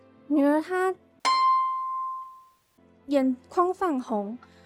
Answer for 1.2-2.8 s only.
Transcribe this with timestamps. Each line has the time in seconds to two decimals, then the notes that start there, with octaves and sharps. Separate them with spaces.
1.25 C6